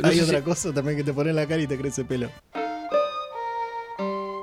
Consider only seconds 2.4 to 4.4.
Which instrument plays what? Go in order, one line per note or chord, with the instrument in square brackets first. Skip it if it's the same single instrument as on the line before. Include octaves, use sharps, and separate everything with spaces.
[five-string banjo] D#4 A4 [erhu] F5
[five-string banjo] C5 D5 [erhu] D#6
[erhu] A#4
[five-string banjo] G3 [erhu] C6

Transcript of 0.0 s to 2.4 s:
No Hay otra si- cosa también que te pone en la cara y te crece pelo.